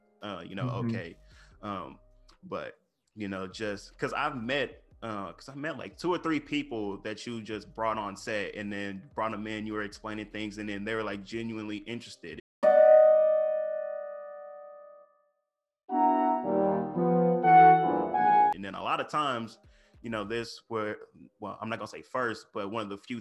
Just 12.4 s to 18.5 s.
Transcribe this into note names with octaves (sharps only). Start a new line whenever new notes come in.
D5 D#5 F#5
B3 D4 E4 F#4 F#5 A#5
D#2 A#2 G3
F3 B3
E3 F#4 A4 F#5
E2 G2 A#2 D3 E3 F3
A#1 G#2 F#5 G#5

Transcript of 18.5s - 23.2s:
And then a lot of times, you know, this were well, I'm not gonna say first, but one of the few